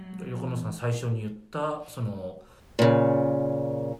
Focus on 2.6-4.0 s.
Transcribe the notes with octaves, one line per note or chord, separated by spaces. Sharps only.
A#2 C#3